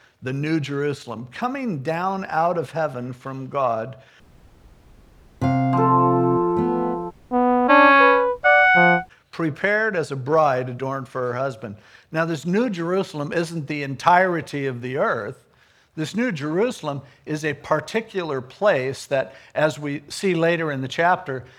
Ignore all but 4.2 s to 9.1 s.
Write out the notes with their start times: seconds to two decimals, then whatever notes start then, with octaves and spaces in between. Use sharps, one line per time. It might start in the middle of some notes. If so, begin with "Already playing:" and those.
5.41 C3 F5
5.73 F3 A4
6.57 A3 B3
7.32 B3
7.69 C#4 D4
8.00 B4
8.44 D5 F#5
8.75 F3